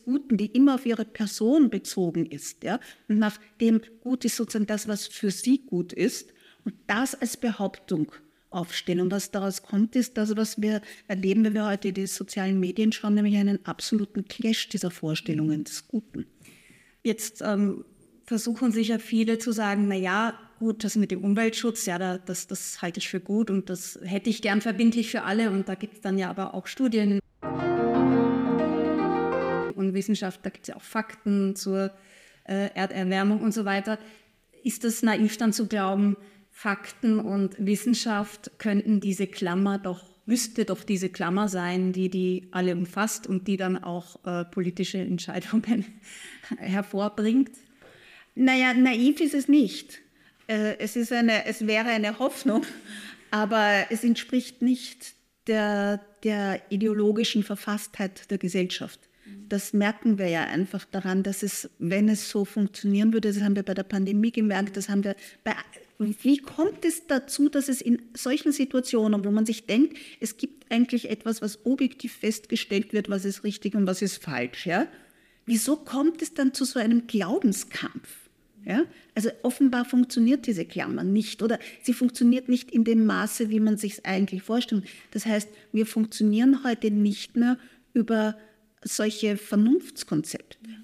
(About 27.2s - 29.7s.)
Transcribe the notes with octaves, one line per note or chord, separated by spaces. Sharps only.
F2 C3 D#3 D#4
F4
A#3
F2 C3 F3 C4
A#3
F2 F3 A#3
D#4
A#3
D#4
F2 F3 G4
A#4
C5
G4
F3 A#4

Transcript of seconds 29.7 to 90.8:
und Wissenschaft, da gibt es ja auch Fakten zur äh, Erderwärmung und so weiter. Ist das naiv dann zu glauben, Fakten und Wissenschaft könnten diese Klammer doch, müsste doch diese Klammer sein, die die alle umfasst und die dann auch äh, politische Entscheidungen hervorbringt? Naja, naiv ist es nicht. Äh, es, ist eine, es wäre eine Hoffnung, aber es entspricht nicht der, der ideologischen Verfasstheit der Gesellschaft. Das merken wir ja einfach daran, dass es, wenn es so funktionieren würde, das haben wir bei der Pandemie gemerkt, das haben wir bei, wie kommt es dazu, dass es in solchen Situationen, wo man sich denkt, es gibt eigentlich etwas, was objektiv festgestellt wird, was ist richtig und was ist falsch, ja? Wieso kommt es dann zu so einem Glaubenskampf? Ja? Also offenbar funktioniert diese Klammer nicht oder sie funktioniert nicht in dem Maße, wie man sich es eigentlich vorstellt. Das heißt, wir funktionieren heute nicht mehr über solche Vernunftskonzepte,